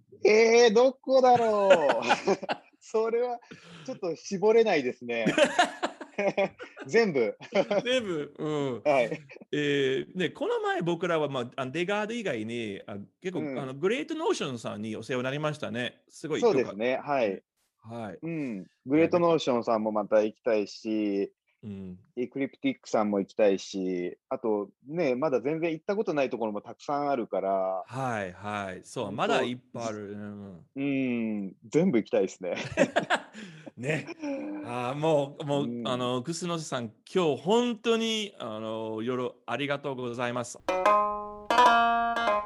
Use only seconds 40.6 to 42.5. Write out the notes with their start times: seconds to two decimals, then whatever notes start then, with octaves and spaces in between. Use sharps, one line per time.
40.68 F#3
40.85 G#3
41.50 A#3
41.58 B3
41.66 A#3
42.16 A#3
42.27 G#3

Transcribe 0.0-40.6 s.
えー、どこだろうそれはちょっと絞れないですね。全部。全部、うん。はい。えーね、この前僕らは、まあ、 de Garde 以外にあ結構、うんあの Great Notion さんにお世話になりましたね。すごいそうですね。はい。はい。うん。Great Notion さんもまた行きたいし、うん、 Ecliptic さんも行きたいし、あとね、まだ全然行ったことないところもたくさんあるから、はいはい。そう、まだいっぱいある。うん、うん、全部行きたいですね。ね。あーもう、もう、うんあの、クスノスさん、今日本当に、あの、夜ありがとうございます。